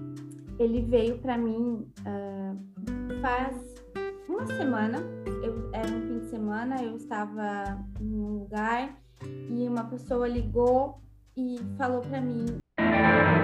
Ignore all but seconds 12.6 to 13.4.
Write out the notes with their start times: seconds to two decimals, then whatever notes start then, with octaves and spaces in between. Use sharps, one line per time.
12.78 E2 A3 D4 E4 D#5
12.91 A4 D5 G5
13.04 G2 E3 E4 A4 C5 D5
13.24 F#3 A3 A#3 D#4 E4